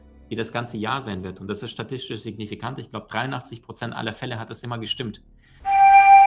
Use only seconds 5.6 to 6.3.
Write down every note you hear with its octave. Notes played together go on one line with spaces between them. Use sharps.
G5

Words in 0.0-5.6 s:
wie das ganze Jahr sein wird. Und das ist statistisch signifikant. Ich glaube, 83 Prozent aller Fälle hat das immer gestimmt.